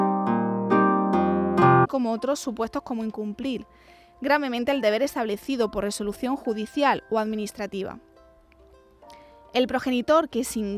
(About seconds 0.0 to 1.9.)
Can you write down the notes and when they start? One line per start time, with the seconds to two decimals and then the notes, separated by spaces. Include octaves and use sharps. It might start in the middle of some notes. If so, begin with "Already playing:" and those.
Already playing: G3 C4 D#4 G4
0.26 A#2
0.70 G3 C4 D#4 G4
1.13 F2
1.57 C3 F3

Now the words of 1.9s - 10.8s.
como otros supuestos como incumplir gravemente el deber establecido por resolución judicial o administrativa. El progenitor que sin